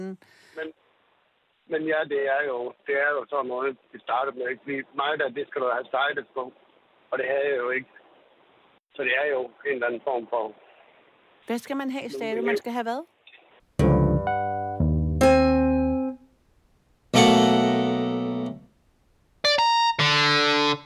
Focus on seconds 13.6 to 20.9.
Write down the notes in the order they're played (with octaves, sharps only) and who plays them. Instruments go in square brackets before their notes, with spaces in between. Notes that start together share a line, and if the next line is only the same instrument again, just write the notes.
[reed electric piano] C#2 D3 F3 [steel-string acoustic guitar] G2
[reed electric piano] F#5
D#2
[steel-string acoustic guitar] C4 G#5
[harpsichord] B1 A3 A#3 A4 F#5
[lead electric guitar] D5
A#5
D3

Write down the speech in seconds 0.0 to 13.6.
Men, men ja, det er jo, det er jo sådan noget, det startede med. Ikke? Fordi meget af det skal du have sejlet på, og det havde jeg jo ikke. Så det er jo en eller anden form for Hvad skal man have, sagde du? Man skal have hvad?